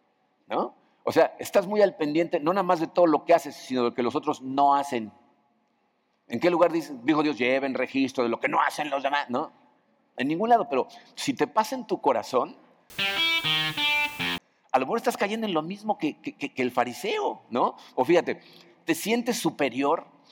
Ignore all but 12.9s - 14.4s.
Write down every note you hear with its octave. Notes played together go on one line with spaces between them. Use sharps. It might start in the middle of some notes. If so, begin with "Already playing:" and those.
G3
E4
D#3
D4
F2